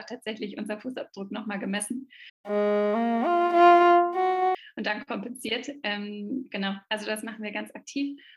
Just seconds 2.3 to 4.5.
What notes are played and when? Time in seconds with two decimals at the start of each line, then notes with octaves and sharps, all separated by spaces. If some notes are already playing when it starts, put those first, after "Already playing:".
2.48 G#3
2.94 A#3
3.24 F4
3.54 F4
4.15 F#4